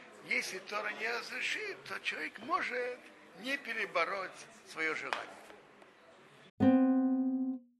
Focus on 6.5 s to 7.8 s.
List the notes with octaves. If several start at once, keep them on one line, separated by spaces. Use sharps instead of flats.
B3 C4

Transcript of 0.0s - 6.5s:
если Тора не разрешит, то человек может не перебороть свое желание.